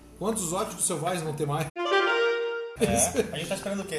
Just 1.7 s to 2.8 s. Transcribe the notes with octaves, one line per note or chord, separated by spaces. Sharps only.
F4
D5
G4
F4
A#4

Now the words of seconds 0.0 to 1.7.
Quantos óticos selvagens vão ter mais?